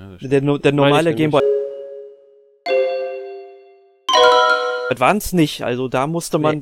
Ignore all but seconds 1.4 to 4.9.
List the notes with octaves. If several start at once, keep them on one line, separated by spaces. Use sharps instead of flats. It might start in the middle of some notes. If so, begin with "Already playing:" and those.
Already playing: G#4 C#5
G4 C5 F5
C6
B4 D#5 F#5 B5
F6
E6
F6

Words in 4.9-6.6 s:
Advance nicht. Also da musste man Nee.